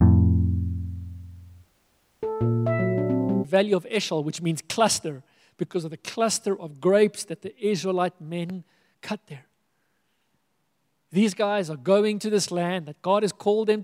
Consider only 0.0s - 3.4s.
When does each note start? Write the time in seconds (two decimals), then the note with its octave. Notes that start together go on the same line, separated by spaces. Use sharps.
0.01 F2 A2
2.23 A4
2.41 A#2
2.66 E5
2.79 F#3
2.98 D4
3.10 C4
3.29 G3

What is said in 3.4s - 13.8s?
Valley of Eshcol, which means cluster, because of the cluster of grapes that the Israelite men cut there. These guys are going to this land that God has called them